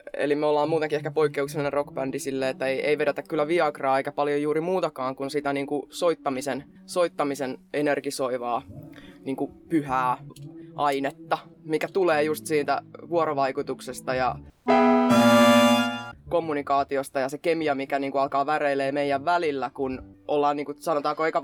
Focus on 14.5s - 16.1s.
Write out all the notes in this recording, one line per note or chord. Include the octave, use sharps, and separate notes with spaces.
B3 G#4 E5 G5
A#2 D5 F5 G#5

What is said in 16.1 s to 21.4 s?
kommunikaatiosta ja se kemia, mikä niinku alkaa väreilee meidän välillä, kun ollaan niinku, sanotaanko eka